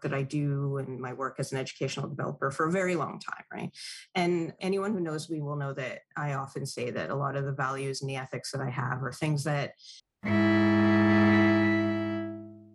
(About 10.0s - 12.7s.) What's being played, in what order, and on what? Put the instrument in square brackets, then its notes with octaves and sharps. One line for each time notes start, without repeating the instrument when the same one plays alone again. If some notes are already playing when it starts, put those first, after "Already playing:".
[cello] G#2 E4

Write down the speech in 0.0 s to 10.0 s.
that I do and my work as an educational developer for a very long time, right? And anyone who knows me will know that I often say that a lot of the values and the ethics that I have are things that